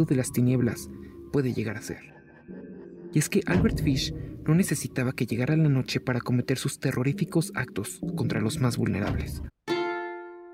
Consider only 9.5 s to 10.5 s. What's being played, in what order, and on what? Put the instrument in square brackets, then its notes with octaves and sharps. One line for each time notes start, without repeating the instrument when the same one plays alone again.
[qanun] F4 A4